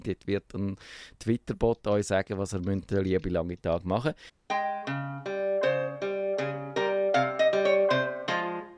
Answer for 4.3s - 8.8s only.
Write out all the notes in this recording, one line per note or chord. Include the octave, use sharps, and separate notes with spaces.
G#3 G5
C#3
G3
C#3 C5
G3
C#3 G#4
G3 A#4
C3 F5
D#5
G3
C#5
C3 C5
F3 G#3 F4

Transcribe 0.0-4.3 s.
Dort wird ein Twitter-Bot euch sagen, was er müsste liebe lange Tag machen.